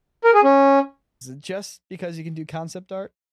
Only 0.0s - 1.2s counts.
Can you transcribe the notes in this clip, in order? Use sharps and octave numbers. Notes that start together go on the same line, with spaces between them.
A#4
G#4
C#4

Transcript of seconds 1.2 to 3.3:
Is it just because you can do concept art,